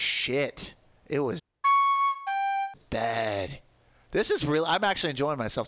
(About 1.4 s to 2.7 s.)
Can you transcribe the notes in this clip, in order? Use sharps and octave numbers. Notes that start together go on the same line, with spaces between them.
C#6
G5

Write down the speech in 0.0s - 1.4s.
shit. It was